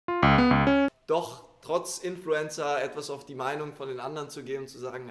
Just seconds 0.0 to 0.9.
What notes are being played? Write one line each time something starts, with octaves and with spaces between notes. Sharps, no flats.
F4
C#2
B3
C#2
C#4